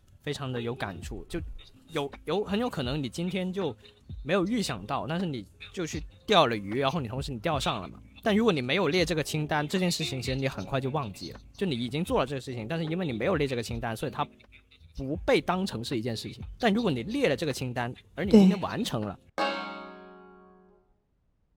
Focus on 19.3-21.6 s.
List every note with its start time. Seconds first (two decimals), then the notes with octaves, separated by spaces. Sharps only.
19.38 F#3 G#3 C#4 D#4